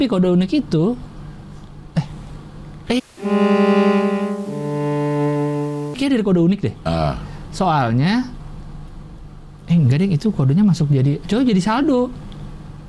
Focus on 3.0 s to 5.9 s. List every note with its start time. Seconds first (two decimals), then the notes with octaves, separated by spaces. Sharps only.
3.22 G3 G#3
4.49 D3